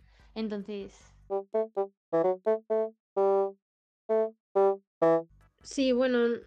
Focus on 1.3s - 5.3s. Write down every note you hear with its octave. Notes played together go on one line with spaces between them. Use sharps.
G3
A3
G3
E3
F#3
A3
A3
G3
A3
G3
E3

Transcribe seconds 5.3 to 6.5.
Sí, bueno,